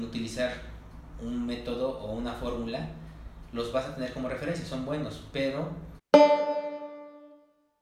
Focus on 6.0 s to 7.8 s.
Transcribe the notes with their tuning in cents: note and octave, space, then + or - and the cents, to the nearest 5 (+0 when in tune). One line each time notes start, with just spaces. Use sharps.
D4 +0 D5 +35